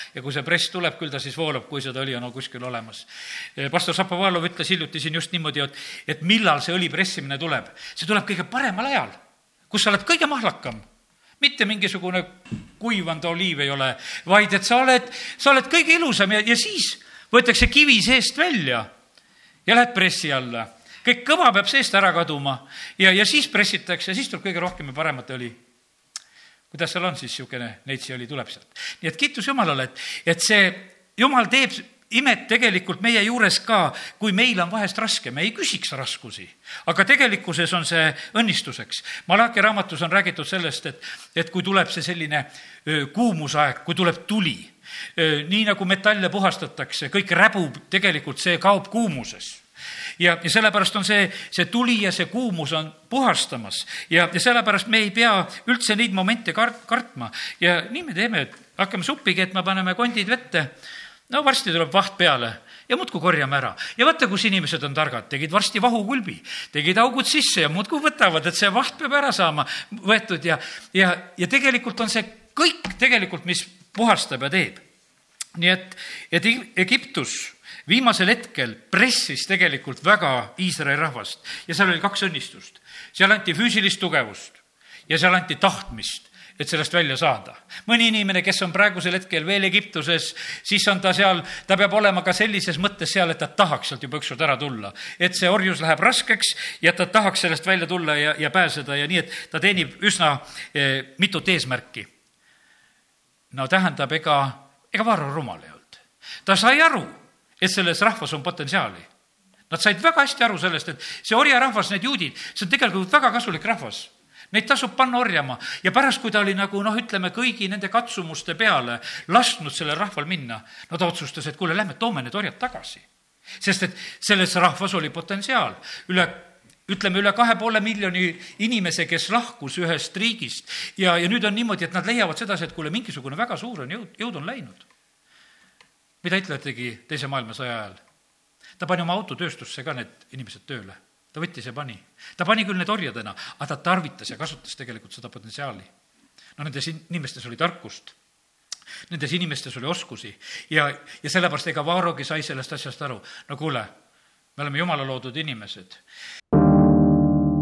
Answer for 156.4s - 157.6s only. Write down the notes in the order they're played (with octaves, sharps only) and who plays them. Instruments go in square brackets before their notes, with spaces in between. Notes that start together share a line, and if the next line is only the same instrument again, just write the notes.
[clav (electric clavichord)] D#2 D3 G3